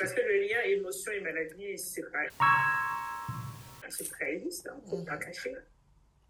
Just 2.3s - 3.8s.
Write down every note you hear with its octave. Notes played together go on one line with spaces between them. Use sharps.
A#5 C6 C#6 E6 G#6